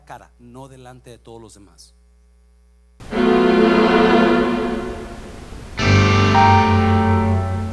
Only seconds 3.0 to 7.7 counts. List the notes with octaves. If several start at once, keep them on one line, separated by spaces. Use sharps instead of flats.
F#3 A3 B3 F4
G1 A3 G4
F#2 G5 A#5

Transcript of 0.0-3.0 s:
cara, no delante de todos los demás.